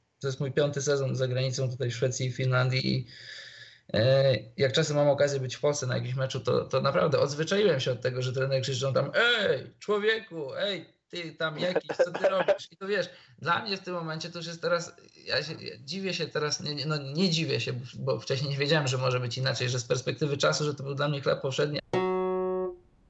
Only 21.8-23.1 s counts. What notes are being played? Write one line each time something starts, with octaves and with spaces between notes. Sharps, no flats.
F#3